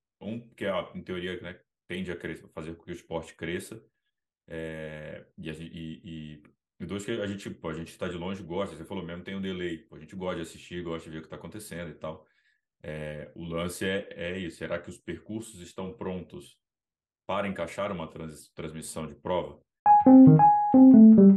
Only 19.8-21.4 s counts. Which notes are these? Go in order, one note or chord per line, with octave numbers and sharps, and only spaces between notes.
G#5
C4
D#3
G#5
C4
A3
G3